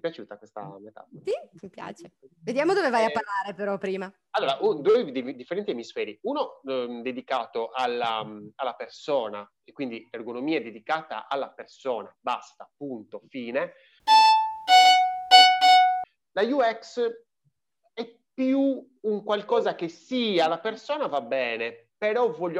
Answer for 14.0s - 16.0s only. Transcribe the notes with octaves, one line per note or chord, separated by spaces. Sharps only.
A5
F#5
F#5
F#5